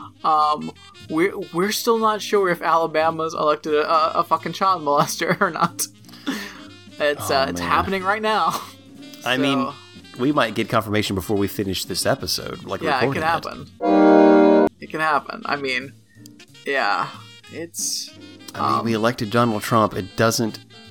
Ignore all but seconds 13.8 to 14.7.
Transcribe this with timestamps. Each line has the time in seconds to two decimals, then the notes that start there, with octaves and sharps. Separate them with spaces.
13.81 G3 A#3 D#4 B4 C#5 F5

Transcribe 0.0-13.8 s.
um, we're we're still not sure if Alabama's elected a, a fucking child molester or not. It's Oh, uh, it's man. happening right now. I So, mean, we might get confirmation before we finish this episode. Like yeah, it can happen.